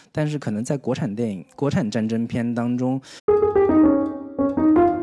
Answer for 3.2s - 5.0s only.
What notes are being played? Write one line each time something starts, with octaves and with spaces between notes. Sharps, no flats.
G#4
G#4
G4
D#4
C#4
C#4
D#4
F4